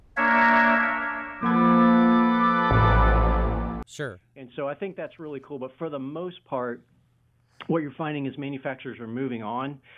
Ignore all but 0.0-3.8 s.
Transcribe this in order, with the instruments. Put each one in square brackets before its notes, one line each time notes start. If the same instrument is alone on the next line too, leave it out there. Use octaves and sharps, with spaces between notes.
[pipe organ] A#3 D4 A#4 C#5 E5
[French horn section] F3 [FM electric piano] A#3 F#5 G#6 [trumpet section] A4 B4 D6
[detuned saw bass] A1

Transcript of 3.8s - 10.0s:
Sure. And so I think that's really cool. But for the most part, what you're finding is manufacturers are moving on,